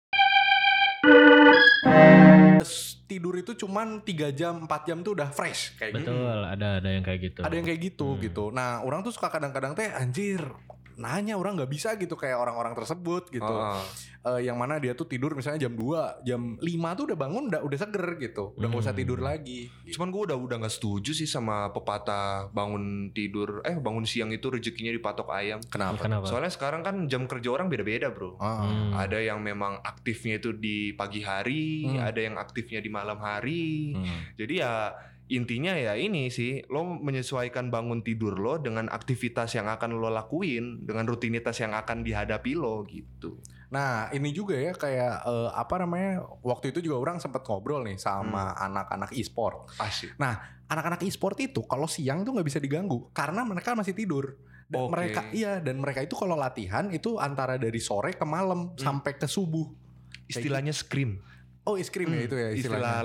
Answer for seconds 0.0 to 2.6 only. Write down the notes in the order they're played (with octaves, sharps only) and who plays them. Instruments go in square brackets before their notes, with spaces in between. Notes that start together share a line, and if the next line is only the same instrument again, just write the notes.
[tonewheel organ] G5
D4 B4
G#6
[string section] D#3 F#3 [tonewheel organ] C4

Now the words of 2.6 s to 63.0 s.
s- tidur itu cuman 3 jam 4 jam tuh udah fresh kayak gitu. Betul, ada ada yang kayak gitu. Ada yang kayak gitu Hmm. gitu. Nah, orang tuh suka kadang-kadang teh anjir nanya orang nggak bisa gitu kayak orang-orang tersebut gitu. Oh, Eh, yang mana dia tuh tidur misalnya jam 2, jam 5 tuh udah bangun udah udah seger gitu. Udah nggak usah Hmm. tidur lagi. gitu. Cuman gue udah udah nggak setuju sih sama pepatah bangun tidur eh bangun siang itu rezekinya dipatok ayam. Kenapa? Kenapa? Soalnya sekarang kan jam kerja orang beda-beda bro. Ah. Hmm. Ada yang memang aktifnya itu di pagi hari, Hmm. ada yang aktifnya di malam hari. Hmm. Jadi ya intinya ya ini sih lo menyesuaikan bangun tidur lo dengan aktivitas yang akan lo lakuin, dengan rutinitas yang akan dihadapi lo gitu. Nah, ini juga ya kayak eh, apa namanya? Waktu itu juga orang sempat ngobrol nih sama anak-anak e-sport. Asik. Nah, anak-anak e-sport itu kalau siang tuh nggak bisa diganggu karena mereka masih tidur. Dan Oke. mereka iya dan mereka itu kalau latihan itu antara dari sore ke malam sampai ke subuh. Istilahnya scream. Oh, es krim ya itu ya Istilah istilahnya.